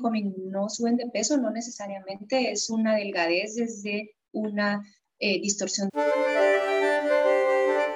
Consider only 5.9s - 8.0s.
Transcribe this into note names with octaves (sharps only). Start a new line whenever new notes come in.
D4 A4
A4
C5
D4
D5
E5
G4 D5
E5
G4
G5
D4 A5
D4
C5
G4 C5
G4
D4 A4
D5